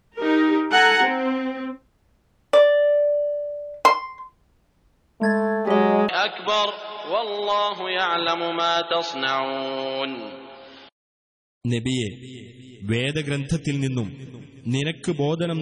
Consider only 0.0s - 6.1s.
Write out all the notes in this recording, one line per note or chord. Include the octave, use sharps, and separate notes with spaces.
D#4 G4 A#4
A4 F#5 G#5 A#5
C4
D5
C6
G#3 A3 G#6 A6
F#3 G#3 G4 D#5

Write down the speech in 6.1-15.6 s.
أكبر والله يعلم ما تصنعون നബിയെ വേദഗ്രന്ഥത്തിൽ നിന്നും നിനക്ക് ബോധനം